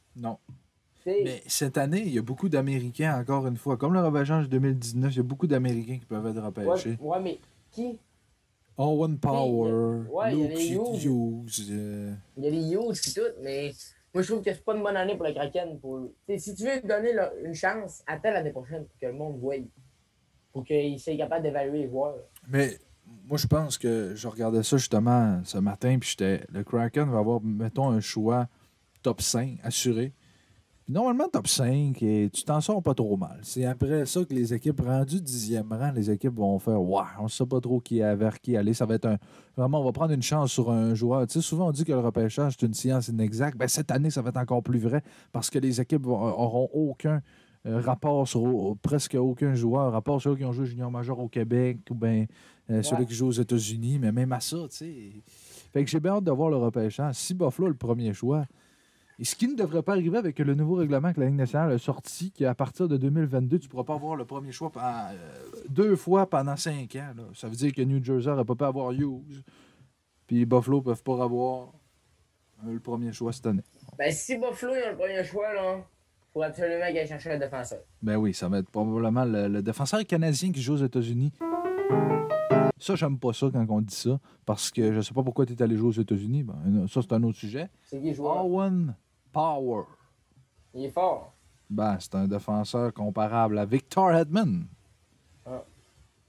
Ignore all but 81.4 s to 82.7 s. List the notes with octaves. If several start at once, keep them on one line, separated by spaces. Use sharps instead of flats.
E4
F4
F#4
G4
C3 D#3 G#3 G#4
A4
D#5
C3 D#3 G#3 E5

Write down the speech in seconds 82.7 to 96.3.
Ça, j'aime pas ça quand on dit ça, parce que je sais pas pourquoi tu es allé jouer aux États-Unis. Ben, ça, c'est un autre sujet. C'est qui le joueur? Owen Power. Il est fort. Ben, c'est un défenseur comparable à Victor Hedman. Ah.